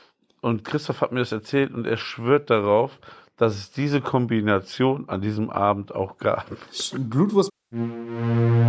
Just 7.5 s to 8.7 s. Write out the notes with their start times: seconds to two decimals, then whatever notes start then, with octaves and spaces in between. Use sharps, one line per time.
7.71 A#2
8.05 A#2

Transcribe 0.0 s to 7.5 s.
Und Christoph hat mir das erzählt und er schwört darauf, dass es diese Kombination an diesem Abend auch gab. Blutwurst